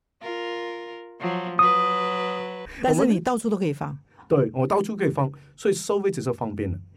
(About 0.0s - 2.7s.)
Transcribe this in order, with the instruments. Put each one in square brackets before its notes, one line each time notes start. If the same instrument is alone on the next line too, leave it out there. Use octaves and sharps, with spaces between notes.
[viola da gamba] F4 A#4
F3 F#3
[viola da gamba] F#3 B4 [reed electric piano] D#6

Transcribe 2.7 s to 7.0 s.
但是你到处都可以放，对我到处可以放，所以收费只是方便了。